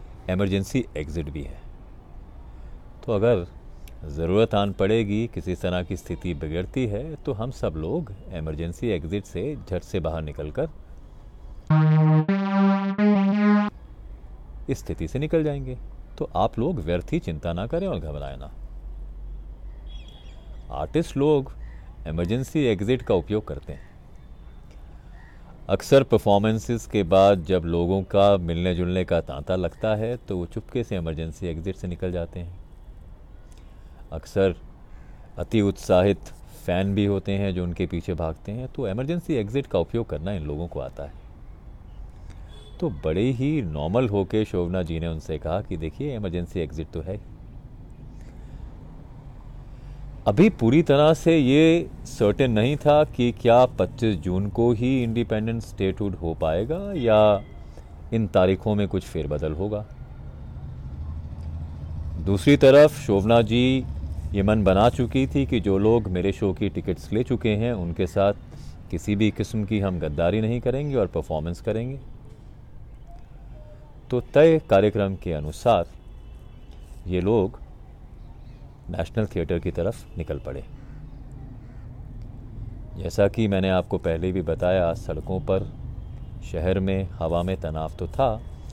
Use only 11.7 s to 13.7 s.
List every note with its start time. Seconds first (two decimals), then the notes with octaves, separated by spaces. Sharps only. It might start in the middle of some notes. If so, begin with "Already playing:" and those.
Already playing: D#3
12.28 G3
12.98 G#3
13.15 G3
13.32 G#3